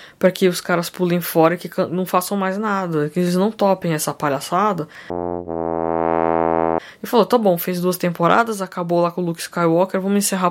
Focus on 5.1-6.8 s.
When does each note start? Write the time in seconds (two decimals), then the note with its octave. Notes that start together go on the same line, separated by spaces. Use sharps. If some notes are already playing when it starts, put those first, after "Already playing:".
Already playing: F2
5.47 E2